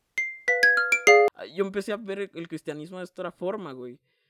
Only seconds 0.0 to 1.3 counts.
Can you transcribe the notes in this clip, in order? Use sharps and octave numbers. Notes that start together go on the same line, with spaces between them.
C7
B4 F5 B6
G#6
F6
D7
G#4 D5 F5 C7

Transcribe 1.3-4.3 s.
yo empecé a ver el cristianismo de otra forma, güey.